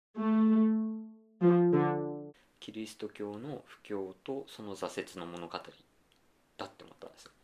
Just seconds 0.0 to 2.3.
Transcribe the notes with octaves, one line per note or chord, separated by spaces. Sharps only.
A3
F3
D3